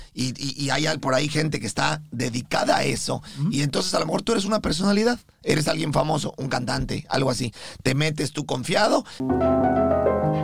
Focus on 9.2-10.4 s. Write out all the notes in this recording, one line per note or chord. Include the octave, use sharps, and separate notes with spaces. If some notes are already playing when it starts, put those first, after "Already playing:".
Already playing: C3
E2 F#4
E5
C4
E5
E2 F#5
G#3 E5
C4 D#5
G#3 C5
D#3